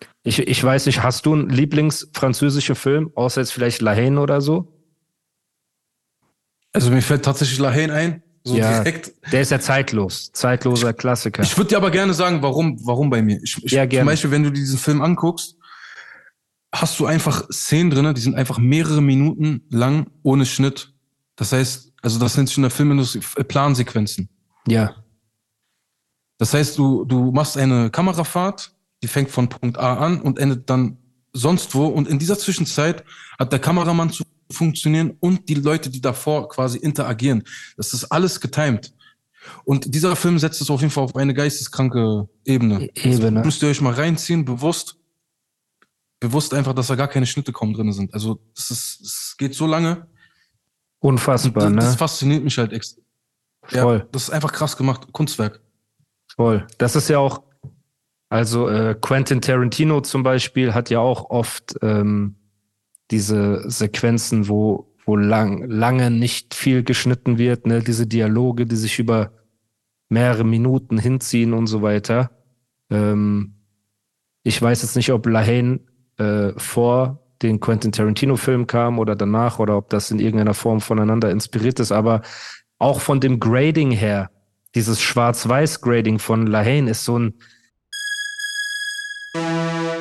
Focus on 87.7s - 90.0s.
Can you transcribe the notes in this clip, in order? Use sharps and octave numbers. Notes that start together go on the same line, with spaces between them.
G#6
G#6
E3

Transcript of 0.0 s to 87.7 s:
ich, ich weiß nicht, hast du einen Lieblingsfranzösischen Film, außer jetzt vielleicht Lahane oder so? Also mir fällt tatsächlich Lahane ein. So ja, direkt. der ist ja zeitlos, zeitloser Klassiker. Ich würde dir aber gerne sagen, warum, warum bei mir. Ich, ich, Ja, gerne. Zum Beispiel, wenn du diesen Film anguckst, hast du einfach Szenen drinne, die sind einfach mehrere Minuten lang ohne Schnitt. Das heißt, also das nennt sich in der Filmindustrie äh, Plansequenzen. ja, Das heißt, du, du machst eine Kamerafahrt, die fängt von Punkt A an und endet dann sonst wo. Und in dieser Zwischenzeit hat der Kameramann zu funktionieren und die Leute, die davor quasi interagieren. Das ist alles getimed. Und dieser Film setzt es auf jeden Fall auf eine geisteskranke Ebene. Ebene. Müsst ihr euch mal reinziehen, bewusst. Bewusst einfach, dass da gar keine Schnitte kaum drin sind. Also, es ist, es geht so lange. unfassbar, das, ne? das fasziniert mich halt extra. Voll. Ja, das ist einfach krass gemacht. Kunstwerk. Voll. Das ist ja auch, also äh, Quentin Tarantino zum Beispiel hat ja auch oft ähm, diese Sequenzen, wo, wo lang, lange nicht viel geschnitten wird, ne? diese Dialoge, die sich über mehrere Minuten hinziehen und so weiter. Ähm, ich weiß jetzt nicht, ob Lahane äh, vor den Quentin Tarantino-Film kam oder danach oder ob das in irgendeiner Form voneinander inspiriert ist, aber auch von dem Grading her, dieses Schwarz-Weiß-Grading von Lahane ist so ein,